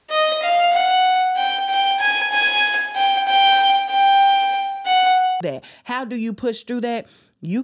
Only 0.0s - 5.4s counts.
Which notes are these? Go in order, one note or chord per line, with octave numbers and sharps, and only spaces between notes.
D#5
F5
F#5
G5
G5
G#5
G#5
G5
G5
G5
F#5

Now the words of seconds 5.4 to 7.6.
that. How do you push through that? You